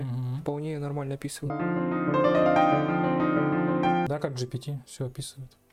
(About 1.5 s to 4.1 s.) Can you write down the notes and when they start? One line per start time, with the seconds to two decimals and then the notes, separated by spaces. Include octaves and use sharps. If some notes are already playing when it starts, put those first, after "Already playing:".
Already playing: D3 D#4 F5
1.59 F3
1.76 C4
1.91 D#4
2.07 D3
2.14 C5
2.24 F3 D5
2.35 C4 D#5
2.46 F5
2.56 D#4 G5
2.72 D3
2.88 F3
3.04 C4
3.20 D#4
3.36 D3
3.52 F3
3.68 C4
3.83 F3 G5